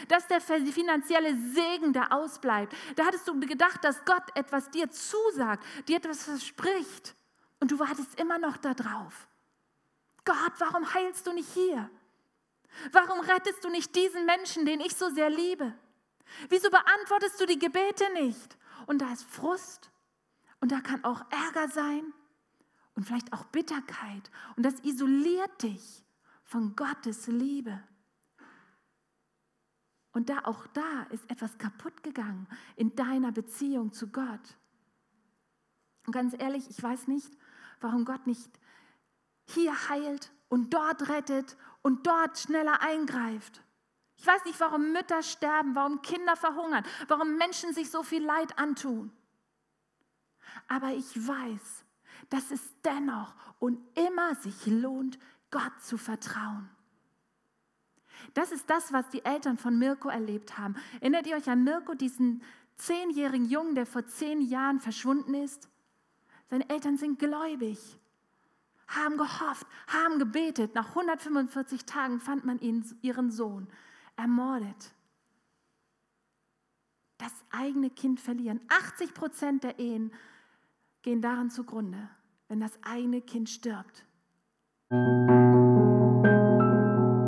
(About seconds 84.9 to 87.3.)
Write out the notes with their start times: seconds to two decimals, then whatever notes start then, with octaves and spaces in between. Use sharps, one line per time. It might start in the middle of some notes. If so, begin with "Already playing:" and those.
Already playing: B2 G6
85.05 B2
85.28 B2
85.53 B2
85.76 G#3
86.00 B2
86.24 G#3 G6
86.48 B2
86.60 E6
86.72 G#3
86.96 B2